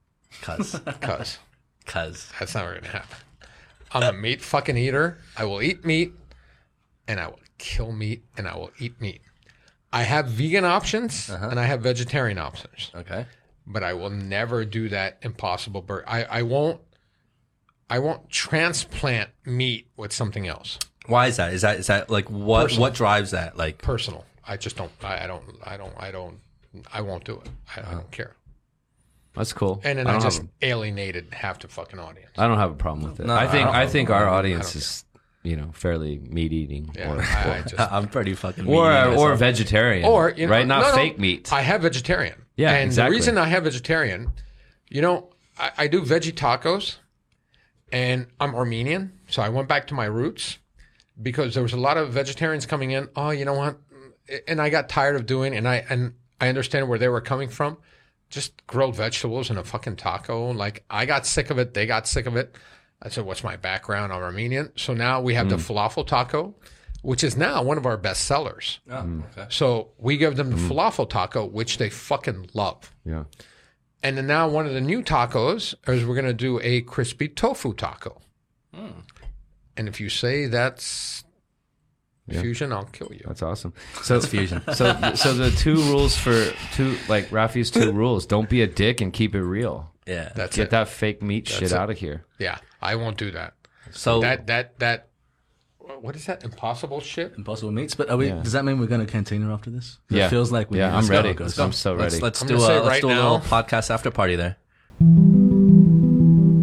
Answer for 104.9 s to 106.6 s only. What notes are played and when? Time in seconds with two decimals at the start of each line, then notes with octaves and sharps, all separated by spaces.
105.01 E3
105.17 G3
105.34 B3
105.51 G3
105.68 E3
105.86 E3
106.03 B3
106.20 E3
106.38 G3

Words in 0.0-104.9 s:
Cause, because cause. that's never going to happen. I'm a meat fucking eater. I will eat meat, and I will kill meat, and I will eat meat. I have vegan options uh-huh. and I have vegetarian options. Okay. but I will never do that impossible burger. I, I won't I won't transplant meat with something else. Why is that? Is that is that like what Personal. what drives that? Like Personal. I just don't I, I don't I don't I don't I won't do it. I, I don't care. That's cool. And then I I, just have, alienated half the fucking audience. I don't have a problem with it. No, I think I I, think our audience is, you know, fairly meat eating Yeah, or I, I just I'm pretty fucking. or meaty or myself. vegetarian. or you know, right? Not no, no, fake meat. I have vegetarian. Yeah, and exactly. the reason I have vegetarian, you know, I, I do veggie tacos, and I'm Armenian, so I went back to my roots because there was a lot of vegetarians coming in. Oh, you know what? And I got tired of doing, and I and I understand where they were coming from. Just grilled vegetables and a fucking taco. Like I got sick of it. They got sick of it. I said, "What's my background? I'm Armenian." So now we have Mm. the falafel taco, which is now one of our best sellers. Oh, okay. So we give them the Mm. falafel taco, which they fucking love. yeah. And then now one of the new tacos is we're going to do a crispy tofu taco. Hmm. And if you say that's fusion, I'll kill you. That's awesome. So it's fusion. so so the two rules for two like Raffe's two rules: don't be a dick and keep it real. Yeah. That's Get it. that fake meat shit it. out of here. Yeah, I won't do that. so That that that what is that impossible shit? Impossible meats. But are we, Yeah. does that mean we're going to cantina after this? Yeah. It feels like we Yeah, I'm let's go, ready. let's I'm go. so let's ready. let's do gonna a let's right do a little now- podcast after party there.